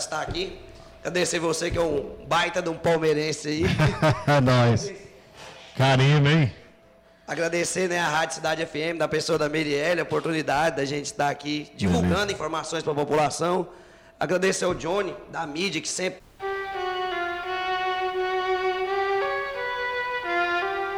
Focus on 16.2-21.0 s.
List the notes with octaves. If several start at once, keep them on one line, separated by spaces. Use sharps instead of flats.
G4
F#4
F4
F#4
F#4
G4
C#5
B4
F4
G4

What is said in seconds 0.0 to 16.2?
de estar aqui. Agradecer você que é um baita de um palmeirense aí. Nós. Carinho, hein? Agradecer né, a Rádio Cidade FM, da pessoa da Merielle, a oportunidade da gente estar aqui divulgando Beleza. informações para a população. Agradecer ao Johnny, da mídia, que sempre